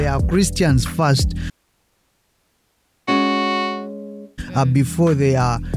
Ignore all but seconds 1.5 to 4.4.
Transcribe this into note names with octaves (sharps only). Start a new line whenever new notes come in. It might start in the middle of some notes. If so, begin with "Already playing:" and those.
G#3 C#4 F#4